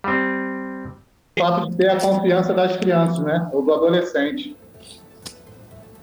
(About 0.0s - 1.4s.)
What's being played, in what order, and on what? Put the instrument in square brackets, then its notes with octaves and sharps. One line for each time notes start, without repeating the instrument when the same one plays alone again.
[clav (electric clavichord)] G3 C4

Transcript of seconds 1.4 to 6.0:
fato de ter a confiança das crianças, né? Ou do adolescente.